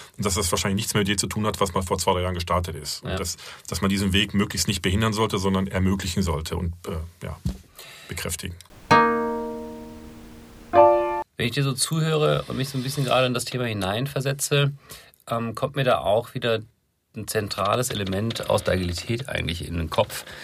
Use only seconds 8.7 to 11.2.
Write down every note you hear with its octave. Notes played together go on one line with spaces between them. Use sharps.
A#3 D#4
F4 D5 A5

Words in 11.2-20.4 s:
Wenn ich dir so zuhöre und mich so ein bisschen gerade in das Thema hineinversetze, ähm, kommt mir da auch wieder ein zentrales Element aus der Agilität eigentlich in den Kopf,